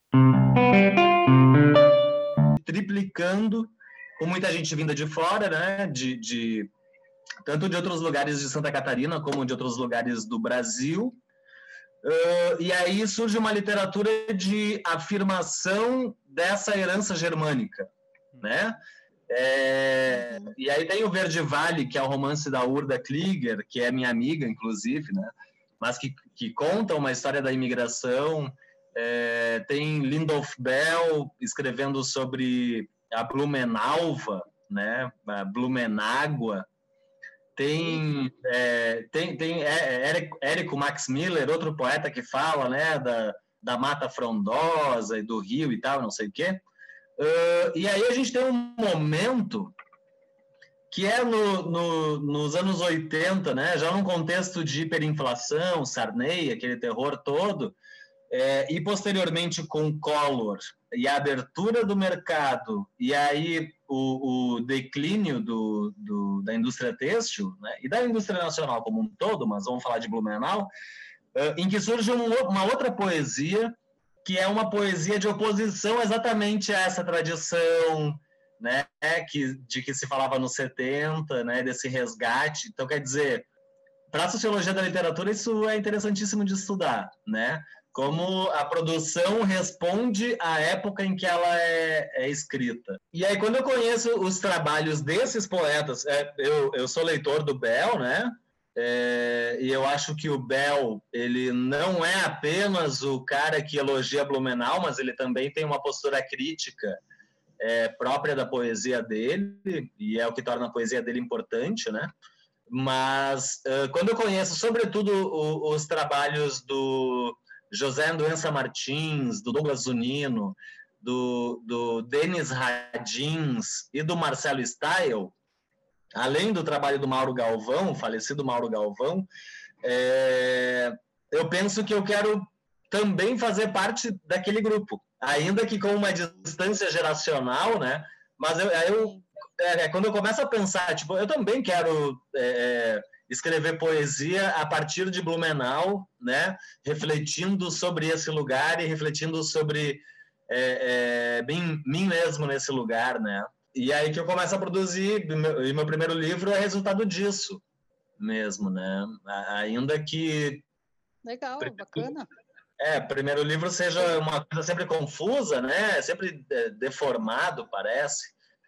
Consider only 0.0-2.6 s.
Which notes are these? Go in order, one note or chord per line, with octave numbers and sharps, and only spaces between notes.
C3
C2
B3
G3
F4
C3
D3
D5
D2